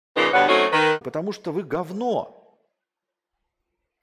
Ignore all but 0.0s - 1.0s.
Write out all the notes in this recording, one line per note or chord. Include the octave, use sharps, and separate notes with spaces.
A#2 C#3 F3 A#3 D#4 B4
G2 B2 D3 B3 C#5 F#5
F#3 A3 C4 C#4 D#4 F#4
D#3 B4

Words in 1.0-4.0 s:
потому что вы говно.